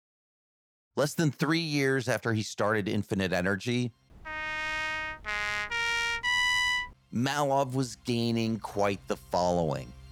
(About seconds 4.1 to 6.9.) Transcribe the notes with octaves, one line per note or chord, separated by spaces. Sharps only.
D#4
G#3
A#4
B5